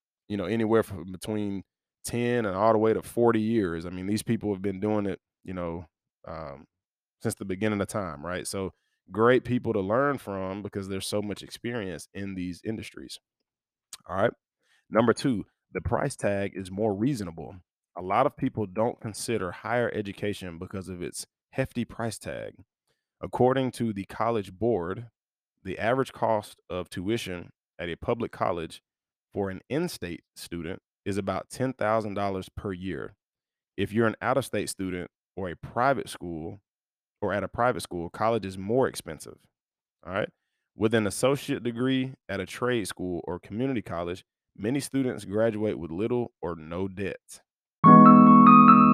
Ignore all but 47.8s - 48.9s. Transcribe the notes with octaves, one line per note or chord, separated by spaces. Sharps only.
E3 G#3 B3 D#4 C#6
E6
C#6
D#6
E6